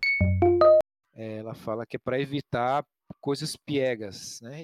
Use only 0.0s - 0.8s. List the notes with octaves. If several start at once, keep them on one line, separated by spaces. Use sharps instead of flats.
C#7
F#2
F4
D#5